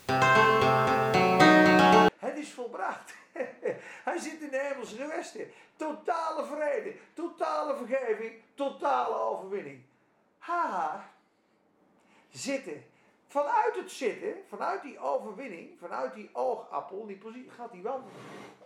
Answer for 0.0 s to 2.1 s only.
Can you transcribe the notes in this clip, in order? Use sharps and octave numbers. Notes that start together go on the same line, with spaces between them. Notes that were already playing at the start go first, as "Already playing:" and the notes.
C3
C5
A3
C3
C3
F#3
F#3 D#4
F#3
C#4
A3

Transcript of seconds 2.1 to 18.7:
Het is volbracht. hij zit in de hemelse gewesten. Totale vrede, totale vergeving, totale overwinning. Haha. Zitten. Vanuit het zitten, vanuit die overwinning, vanuit die oogappel, die positie, gaat hij wandelen.